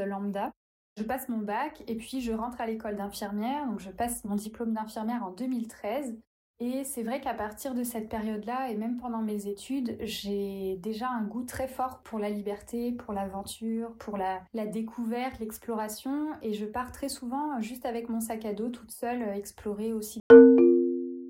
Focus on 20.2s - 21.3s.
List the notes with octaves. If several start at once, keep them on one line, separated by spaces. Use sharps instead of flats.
C4 A#4
F4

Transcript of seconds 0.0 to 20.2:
lambda. Je passe mon bac et puis je rentre à l'école d'infirmière. Donc je passe mon diplôme d'infirmière en 2013. Et c'est vrai qu'à partir de cette période-là, et même pendant mes études, j'ai déjà un goût très fort pour la liberté, pour l'aventure, pour la, découverte, l'exploration. Et je pars très souvent juste avec mon sac à dos, toute seule, explorer aussi